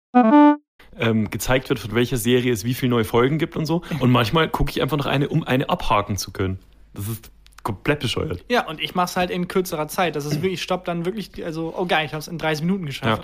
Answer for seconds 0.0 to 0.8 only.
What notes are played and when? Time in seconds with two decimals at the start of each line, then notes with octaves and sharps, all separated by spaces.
0.15 B3
0.23 A3
0.31 D4